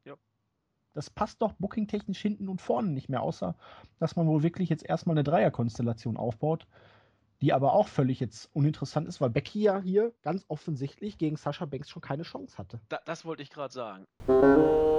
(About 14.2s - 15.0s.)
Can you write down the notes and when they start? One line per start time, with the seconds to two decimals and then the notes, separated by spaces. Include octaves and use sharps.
14.28 C3
14.42 C#3
14.56 D#3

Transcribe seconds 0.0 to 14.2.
Das passt doch bookingtechnisch hinten und vorne nicht mehr, außer dass man wohl wirklich jetzt erstmal eine Dreierkonstellation aufbaut, die aber auch völlig jetzt uninteressant ist, weil Becky ja hier ganz offensichtlich gegen Sascha Banks schon keine Chance hatte. Da, das wollte ich gerade sagen.